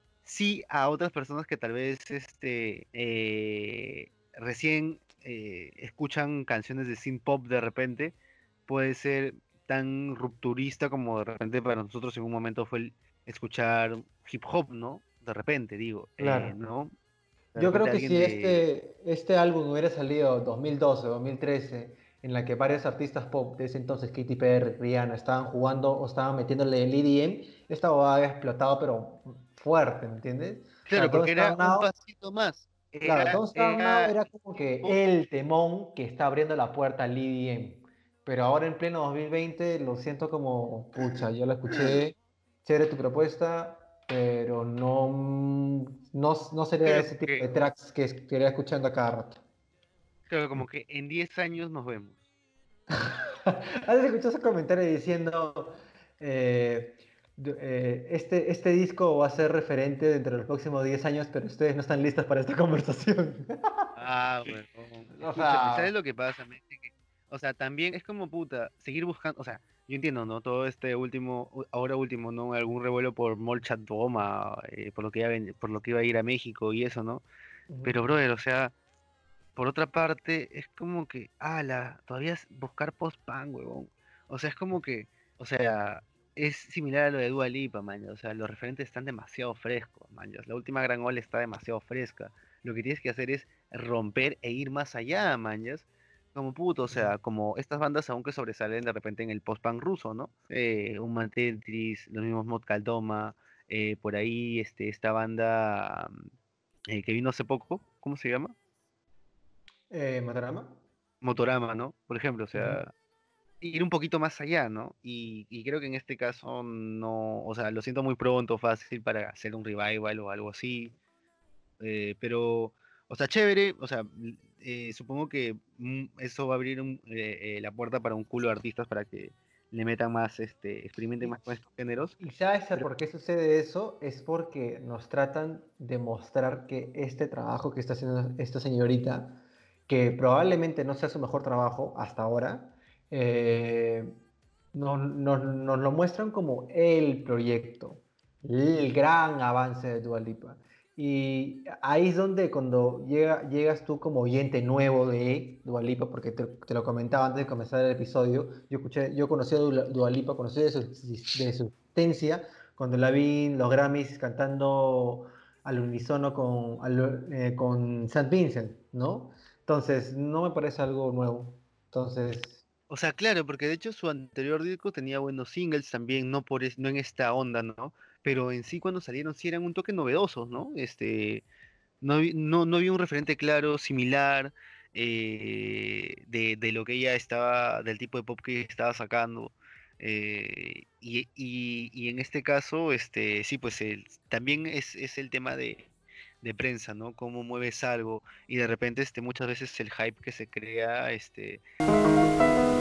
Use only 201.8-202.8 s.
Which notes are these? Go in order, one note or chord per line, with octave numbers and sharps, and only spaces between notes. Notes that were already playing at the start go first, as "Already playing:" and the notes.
Already playing: D#3 F5
G#3
E5
D#3
F5
D#3
B3 E5
B3